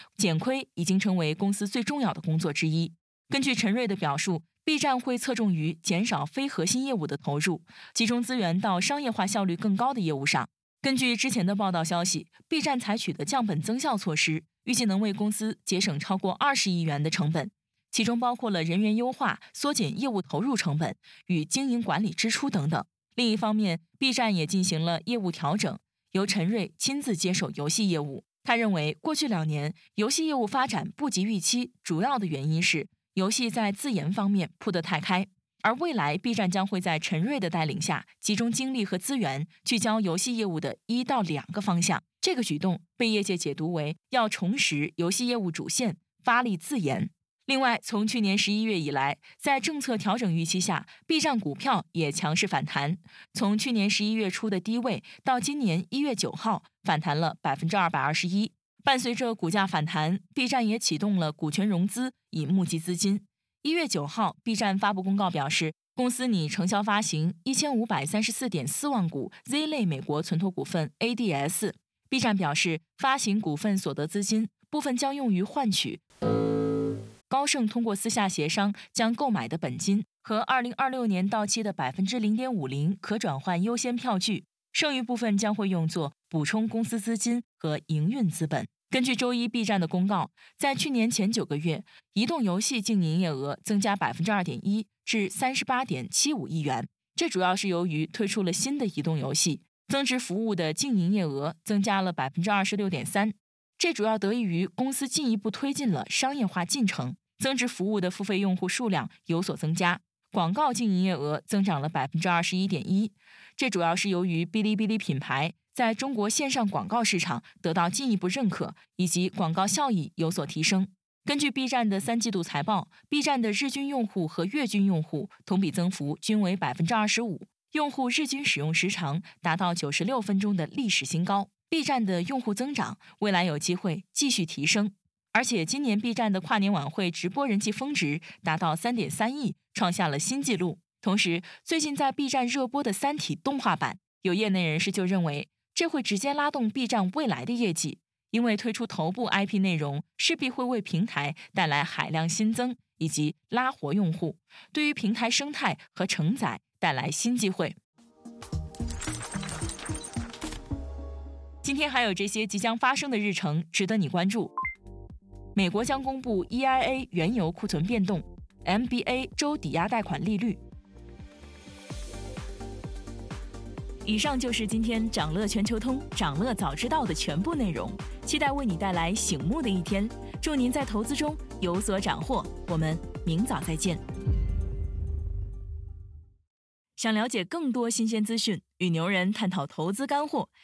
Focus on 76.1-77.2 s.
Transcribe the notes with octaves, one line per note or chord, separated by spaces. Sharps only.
A1